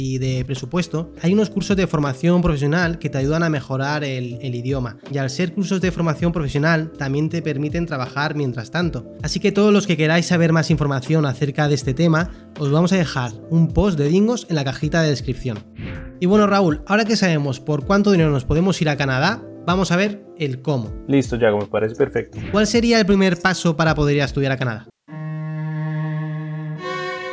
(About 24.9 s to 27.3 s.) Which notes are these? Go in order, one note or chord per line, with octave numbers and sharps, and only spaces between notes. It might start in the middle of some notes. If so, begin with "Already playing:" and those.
D#3
F#4 C5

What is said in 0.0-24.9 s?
y de presupuesto, hay unos cursos de formación profesional que te ayudan a mejorar el, el, idioma. Y al ser cursos de formación profesional, también te permiten trabajar mientras tanto. Así que todos los que queráis saber más información acerca de este tema, os vamos a dejar un post de Dingos en la cajita de descripción. Y bueno, Raúl, ahora que sabemos por cuánto dinero nos podemos ir a Canadá, vamos a ver el cómo. Listo, Yago, me parece perfecto. ¿Cuál sería el primer paso para poder ir a estudiar a Canadá?